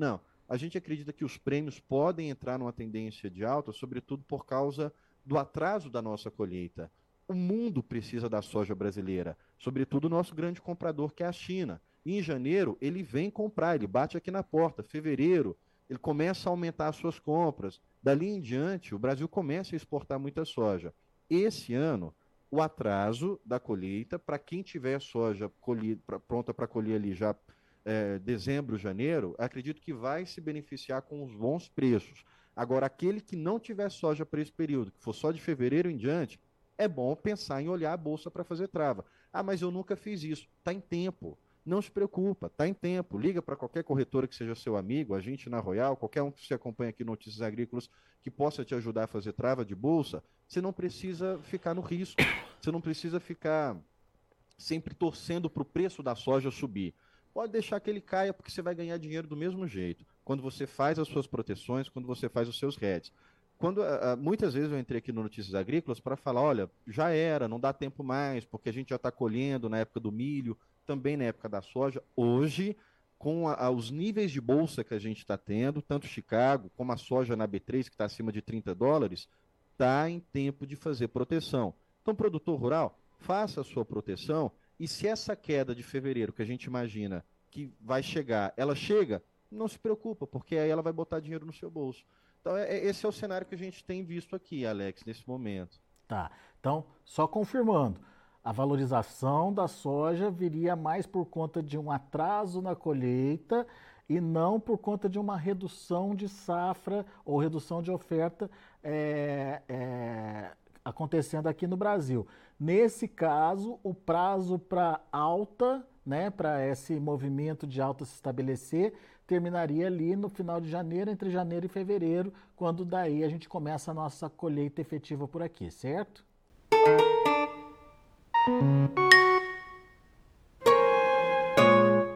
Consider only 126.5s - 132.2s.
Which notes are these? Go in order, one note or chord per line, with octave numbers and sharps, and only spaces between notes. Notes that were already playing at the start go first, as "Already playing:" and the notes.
A4
D#3
A#4
D4
A#5
B3
C#3
F#4 C#6
A#6
A#4 C5 C#5 G#5
A#2 G#3 C#5 D#5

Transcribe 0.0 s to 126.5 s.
Não. A gente acredita que os prêmios podem entrar numa tendência de alta, sobretudo por causa do atraso da nossa colheita. O mundo precisa da soja brasileira, sobretudo o nosso grande comprador, que é a China. E em janeiro, ele vem comprar, ele bate aqui na porta. Fevereiro, ele começa a aumentar as suas compras. Dali em diante, o Brasil começa a exportar muita soja esse ano o atraso da colheita, para quem tiver soja colhida, pra, pronta para colher ali já é, dezembro, janeiro, acredito que vai se beneficiar com os bons preços. Agora, aquele que não tiver soja para esse período, que for só de fevereiro em diante, é bom pensar em olhar a bolsa para fazer trava. Ah, mas eu nunca fiz isso. Está em tempo. Não se preocupa, está em tempo. Liga para qualquer corretora que seja seu amigo, a gente na Royal, qualquer um que você acompanha aqui Notícias Agrícolas, que possa te ajudar a fazer trava de bolsa. Você não precisa ficar no risco. Você não precisa ficar sempre torcendo para o preço da soja subir. Pode deixar que ele caia, porque você vai ganhar dinheiro do mesmo jeito. Quando você faz as suas proteções, quando você faz os seus heads. Quando, uh, muitas vezes eu entrei aqui no Notícias Agrícolas para falar: olha, já era, não dá tempo mais, porque a gente já está colhendo na época do milho, também na época da soja. Hoje, com a, a, os níveis de bolsa que a gente está tendo, tanto Chicago como a soja na B3, que está acima de 30 dólares, está em tempo de fazer proteção. Então, produtor rural, faça a sua proteção e se essa queda de fevereiro que a gente imagina que vai chegar, ela chega, não se preocupa, porque aí ela vai botar dinheiro no seu bolso. Então, é, é esse é o cenário que a gente tem visto aqui, Alex, nesse momento. Tá. Então, só confirmando a valorização da soja viria mais por conta de um atraso na colheita e não por conta de uma redução de safra ou redução de oferta é, é, acontecendo aqui no Brasil. Nesse caso, o prazo para alta, né, para esse movimento de alta se estabelecer, terminaria ali no final de janeiro, entre janeiro e fevereiro, quando daí a gente começa a nossa colheita efetiva por aqui, certo?